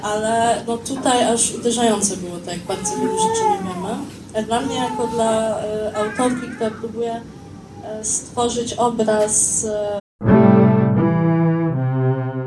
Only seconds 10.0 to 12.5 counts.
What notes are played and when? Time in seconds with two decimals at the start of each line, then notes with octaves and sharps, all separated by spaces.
10.23 A2 C3 G3 A3
10.96 E3
11.75 C3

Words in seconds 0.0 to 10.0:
ale no tutaj aż uderzające było to, jak bardzo wielu rzeczy nie wiemy. E, Dla mnie, jako dla e, autorki, która próbuje stworzyć obraz